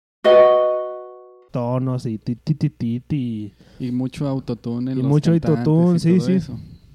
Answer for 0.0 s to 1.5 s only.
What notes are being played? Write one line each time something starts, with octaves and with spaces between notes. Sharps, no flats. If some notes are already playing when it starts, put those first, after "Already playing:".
F#4 B4 D#5 F#5